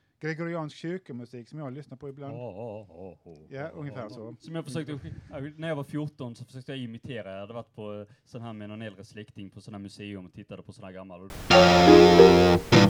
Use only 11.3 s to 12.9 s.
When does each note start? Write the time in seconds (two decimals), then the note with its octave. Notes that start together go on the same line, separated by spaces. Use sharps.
11.51 F2 C#5 G5 F6
11.87 D#4 F4 G#4
12.19 G4 A#4
12.72 C2 G2 A#2 D#3 E3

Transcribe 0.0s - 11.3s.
gregoriansk kyrkomusik som jag lyssnar på ibland. Ja, ungefär så. Som jag försökte, när jag var 14 så försökte jag imitera, jag hade varit på eh, sån här med någon äldre släkting på sån här museum och tittade på sån här gammal och